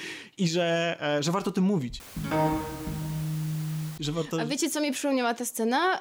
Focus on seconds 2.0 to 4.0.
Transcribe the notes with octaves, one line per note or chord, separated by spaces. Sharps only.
D#3
C#3
D#3
C#3
D#3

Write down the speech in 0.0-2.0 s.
i że, e, że warto o tym mówić.